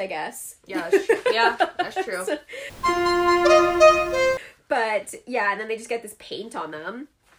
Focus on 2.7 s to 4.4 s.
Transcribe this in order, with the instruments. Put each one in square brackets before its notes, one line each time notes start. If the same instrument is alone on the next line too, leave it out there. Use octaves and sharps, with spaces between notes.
[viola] F4 [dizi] C6
[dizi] C6
C6
D5
D#5
D#5
C5